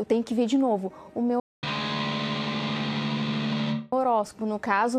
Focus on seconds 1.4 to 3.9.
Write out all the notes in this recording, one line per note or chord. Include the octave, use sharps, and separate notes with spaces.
D2 G#3